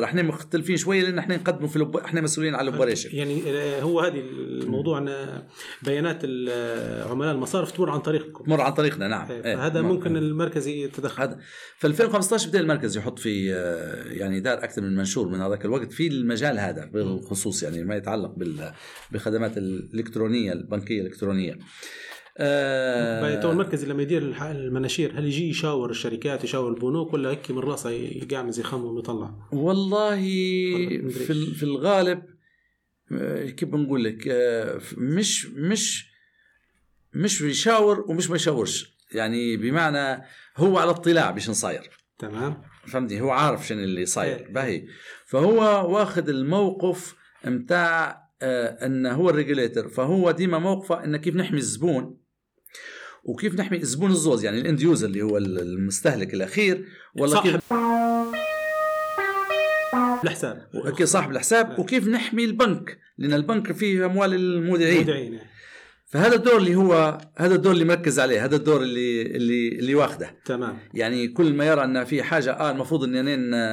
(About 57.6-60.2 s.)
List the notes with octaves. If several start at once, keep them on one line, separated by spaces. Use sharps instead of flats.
A#3
D#5
G4
D#5
B3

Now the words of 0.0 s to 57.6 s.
إحنا مختلفين شوية لأن إحنا نقدموا في الوب... إحنا مسؤولين على ال operation يعني آه، هو هذه الموضوع إن بيانات عملاء المصارف تمر عن طريقكم. تمر عن طريقنا نعم. إيه هذا ممكن المركز يتدخل. هذا في 2015 بدأ المركز يحط في آه، يعني دار أكثر من منشور من هذاك الوقت في المجال هذا بالخصوص يعني ما يتعلق بالخدمات الإلكترونية البنكية الإلكترونية. آه تو المركز لما يدير المناشير هل يجي يشاور الشركات يشاور البنوك ولا هيك من راسه يقعمز زي خمه ويطلع؟ والله في في الغالب آه، كيف بنقول لك آه، مش مش مش بيشاور ومش ما يشاورش. يعني بمعنى هو على اطلاع بشن صاير تمام. فهمتني؟ هو عارف شنو اللي صاير إيه. باهي. فهو واخذ الموقف متاع آه انه هو ال regulator فهو ديما موقفه انه كيف نحمي الزبون. وكيف نحمي الزبون الزوز يعني ال end user اللي هو المستهلك الأخير ولا صاحب كيف